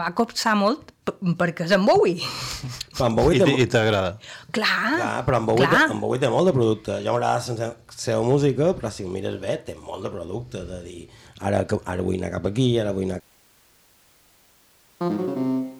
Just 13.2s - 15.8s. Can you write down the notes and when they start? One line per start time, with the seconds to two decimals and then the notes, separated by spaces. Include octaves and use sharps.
15.01 F3
15.09 G#2
15.18 F#3
15.27 C#3
15.36 C3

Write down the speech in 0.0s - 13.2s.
va copsar molt perquè és en Bowie. Però en Bowie I, t'agrada. Clar, clar, però en Bowie, clar. té, en Bowie té molt de producte. Jo m'agrada la seva- música, però si ho mires bé, té molt de producte, de dir, ara, que- ara vull anar cap aquí, ara vull anar